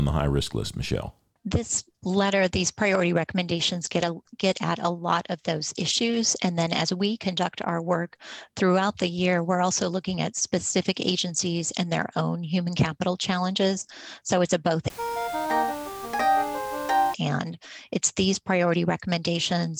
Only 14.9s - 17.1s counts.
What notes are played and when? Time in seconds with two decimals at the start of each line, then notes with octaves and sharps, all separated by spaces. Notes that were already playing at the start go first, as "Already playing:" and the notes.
14.98 A#4
15.16 F5
15.33 D#4
15.50 A#3 G5 A#5
15.68 D4
15.85 G4
16.03 A#3
16.13 G#5
16.19 D4 D#5 G5
16.37 G#4
16.54 C5
16.71 D4
16.89 F4 G5 A#5